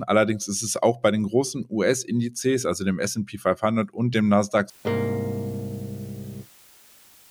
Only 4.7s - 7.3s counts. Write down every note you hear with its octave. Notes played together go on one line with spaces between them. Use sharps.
C2 G#2 A#3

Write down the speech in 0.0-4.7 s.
Allerdings ist es auch bei den großen US-Indizes, also dem S&P 500 und dem Nasdaq